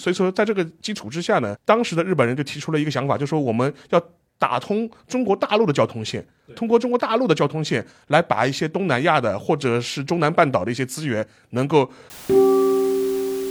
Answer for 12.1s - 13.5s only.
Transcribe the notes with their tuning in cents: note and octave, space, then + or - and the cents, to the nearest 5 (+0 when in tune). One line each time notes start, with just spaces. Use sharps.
C#4 -40 G4 -20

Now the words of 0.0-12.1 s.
所以说，在这个基础之下呢，当时的日本人就提出了一个想法，就说我们要打通中国大陆的交通线，通过中国大陆的交通线来把一些东南亚的或者是中南半岛的一些资源能够